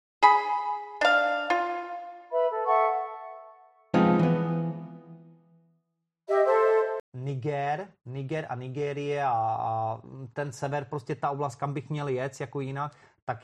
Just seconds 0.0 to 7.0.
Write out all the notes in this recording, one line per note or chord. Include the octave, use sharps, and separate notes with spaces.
G#4 B5
D4 F5
F4
B4 E5 B5
A4
A4 E5 F#5 C#6
F3 G#3 B3 C4 D#4 F4
E3 B3
G4 D#5 E5
A4 C5 E5 C6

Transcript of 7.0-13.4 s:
Niger, Niger a Nigérie a, a ten sever, prostě ta oblast, kam bych měl jet jako jinak, tak